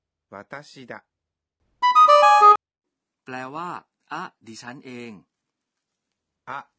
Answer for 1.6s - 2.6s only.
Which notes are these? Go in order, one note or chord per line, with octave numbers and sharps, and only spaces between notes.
B5
D#6
D5
G#5
G#4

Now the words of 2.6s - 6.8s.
แปลว่าอะดิฉันเองあ、